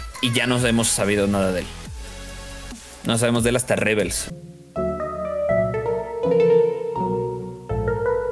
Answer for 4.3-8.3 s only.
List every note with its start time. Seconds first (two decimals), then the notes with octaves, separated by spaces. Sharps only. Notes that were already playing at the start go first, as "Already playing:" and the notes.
Already playing: D#2 C#3 F3
4.76 D#2 D3 F#3 E5
5.00 D#5
5.25 D5
5.49 C2 A#2 F#3 E5
5.74 A4
5.86 A#4
6.23 E2 C#3 F3 B4
6.31 A#4
6.40 A4
6.50 A#4
6.96 C2 B2 F#3 A#4
7.69 A#1 G#2 F3 A4
7.88 A#4
8.06 B4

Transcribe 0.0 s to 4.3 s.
y ya no hemos sabido nada de él. No sabemos de él hasta Rebels.